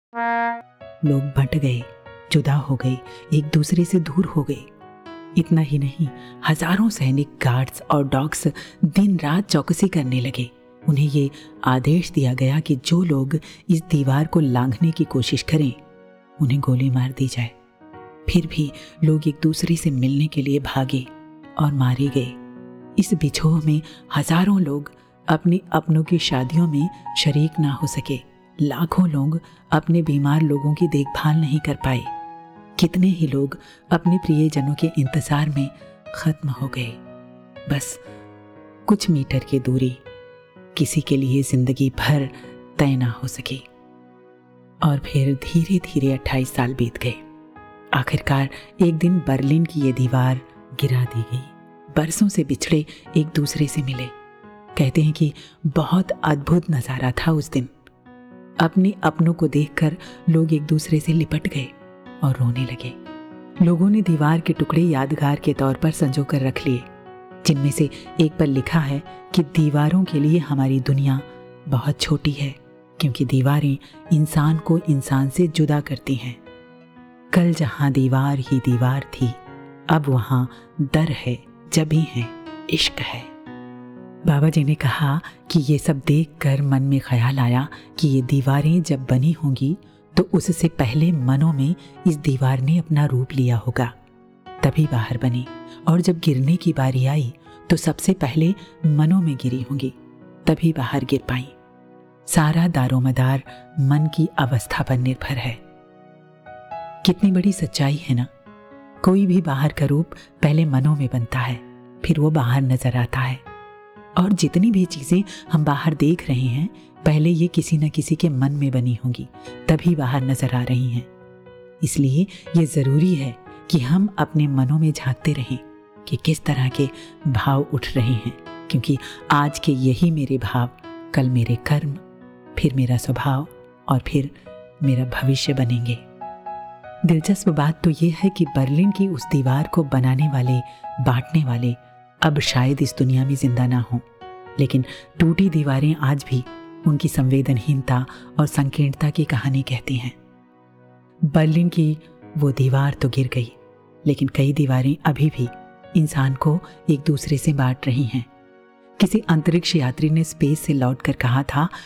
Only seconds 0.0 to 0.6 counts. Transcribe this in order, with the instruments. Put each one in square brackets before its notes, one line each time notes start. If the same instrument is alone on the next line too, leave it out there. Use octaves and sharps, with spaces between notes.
[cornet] A#3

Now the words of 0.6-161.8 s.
लोग बंट गए, जुदा हो गए, एक दूसरे से दूर हो गए। इतना ही नहीं, हज़ारों सैनिक गार्ड्स और डॉग्स दिन रात चौकसी करने लगे। उन्हें ये आदेश दिया गया कि जो लोग इस दीवार को लांघने की कोशिश करें, उन्हें गोली मार दी जाए। फिर भी लोग एक दूसरे से मिलने के लिए भागे और मारे गए। इस बिछोह में हज़ारों लोग अपने अपनों की शादियों में शरीक ना हो सके। लाखों लोग अपने बीमार लोगों की देखभाल नहीं कर पाए। कितने ही लोग अपने प्रियजनों के इंतज़ार में खत्म हो गए। बस कुछ मीटर की दूरी किसी के लिए ज़िंदगी भर तय ना हो सकी। और फिर धीरे धीरे अट्ठाईस साल बीत गए। आखिरकार एक दिन बर्लिन की ये दीवार गिरा दी गई। बरसों से बिछड़े एक दूसरे से मिले। कहते हैं कि बहुत अद्भुत नज़ारा था उस दिन। अपने अपनों को देखकर लोग एक दूसरे से लिपट गए और रोने लगे। लोगों ने दीवार के टुकड़े यादगार के तौर पर संजो कर रख लिए, जिनमें से एक पर लिखा है कि दीवारों के लिए हमारी दुनिया बहुत छोटी है, क्योंकि दीवारें इंसान को इंसान से जुदा करती हैं। कल जहाँ दीवार ही दीवार थी, अब वहाँ दर है, जबी है, इश्क है। बाबा जी ने कहा कि ये सब देखकर मन में ख्याल आया कि ये दीवारें जब बनी होंगी तो उससे पहले मनों में इस दीवार ने अपना रूप लिया होगा। तभी बाहर बनी, और जब गिरने की बारी आई तो सबसे पहले मनों में गिरी होंगी, तभी बाहर गिर पाई। सारा दारोमदार मन की अवस्था पर निर्भर है। कितनी बड़ी सच्चाई है ना? कोई भी बाहर का रूप पहले मनों में बनता है, फिर वो बाहर नज़र आता है। और जितनी भी चीज़ें हम बाहर देख रहे हैं, पहले ये किसी न किसी के मन में बनी होंगी, तभी बाहर नज़र आ रही हैं। इसलिए ये ज़रूरी है कि हम अपने मनों में झांकते रहें कि किस तरह के भाव उठ रहे हैं, क्योंकि आज के यही मेरे भाव, कल मेरे कर्म, फिर मेरा स्वभाव और फिर मेरा भविष्य बनेंगे। दिलचस्प बात तो यह है कि बर्लिन की उस दीवार को बनाने वाले, बांटने वाले अब शायद इस दुनिया में ज़िंदा ना हो। लेकिन टूटी दीवारें आज भी उनकी संवेदनहीनता और संकीर्णता की कहानी कहती हैं। बर्लिन की वो दीवार तो गिर गई, लेकिन कई दीवारें अभी भी इंसान को एक दूसरे से बांट रही हैं। किसी अंतरिक्ष यात्री ने स्पेस से लौटकर कहा था